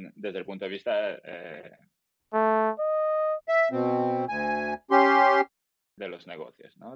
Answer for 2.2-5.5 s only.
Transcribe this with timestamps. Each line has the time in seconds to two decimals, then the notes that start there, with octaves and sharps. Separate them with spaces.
2.34 A3
2.79 D#5
3.49 E5
3.72 B2 C4
4.29 D2 G#5
4.91 C#4 G4 C6